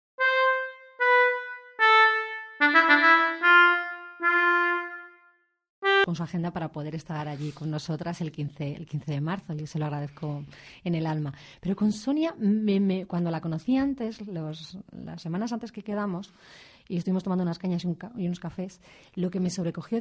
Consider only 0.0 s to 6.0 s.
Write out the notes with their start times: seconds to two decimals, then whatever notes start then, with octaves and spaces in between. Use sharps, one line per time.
0.20 C5
1.00 B4
1.80 A4
2.61 D4
2.74 E4
2.89 D4
3.02 E4
3.43 F4
4.23 F4
5.84 G4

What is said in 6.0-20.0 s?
con su agenda para poder estar allí con nosotras el 15, el 15 de marzo. Yo se lo agradezco en el alma. Pero con Sonia, me- me- cuando la conocí antes, los- las semanas antes que quedamos, y estuvimos tomando unas cañas y, un y unos cafés, lo que me sobrecogió